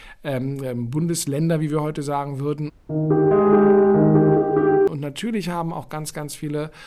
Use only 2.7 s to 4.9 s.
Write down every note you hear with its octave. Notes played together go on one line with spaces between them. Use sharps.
D#3
G4
G#3
G4
G#3
D#3
G4
G4
G4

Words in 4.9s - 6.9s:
Und natürlich haben auch ganz, ganz viele